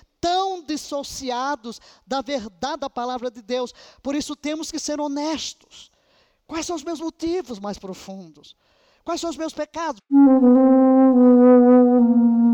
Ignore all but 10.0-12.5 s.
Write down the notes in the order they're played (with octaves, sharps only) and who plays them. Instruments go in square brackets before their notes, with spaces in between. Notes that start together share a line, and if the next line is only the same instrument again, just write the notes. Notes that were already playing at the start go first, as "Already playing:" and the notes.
[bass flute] C#4
C4
B3
C4
B3
A#3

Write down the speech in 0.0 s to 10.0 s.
tão dissociados da verdade da palavra de Deus. Por isso temos que ser honestos. Quais são os meus motivos mais profundos? Quais são os meus pecados?